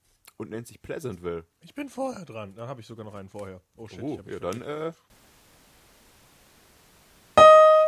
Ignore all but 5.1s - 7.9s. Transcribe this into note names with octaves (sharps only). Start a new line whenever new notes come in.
D#5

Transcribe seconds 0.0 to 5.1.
und nennt sich Pleasantville. Ich bin vorher dran. Dann habe ich sogar noch einen vorher. Oh shit. Oh, ich hab ja, dann äh,